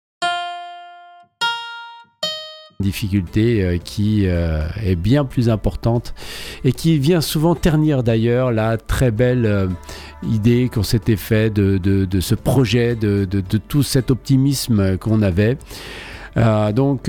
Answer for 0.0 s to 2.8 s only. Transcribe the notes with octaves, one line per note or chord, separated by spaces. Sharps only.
F4
A#4
D#5